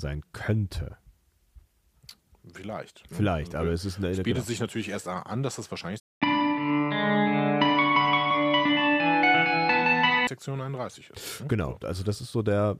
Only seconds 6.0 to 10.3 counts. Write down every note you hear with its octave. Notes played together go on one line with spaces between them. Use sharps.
D4 B5
D3
G#3
D3
D4 B5
C#6
D3 B5
C#6
D4 C#6
B5
D4
A5
E3 G#5
F#5
E3
G#5
B3 A5
A5
B3 B5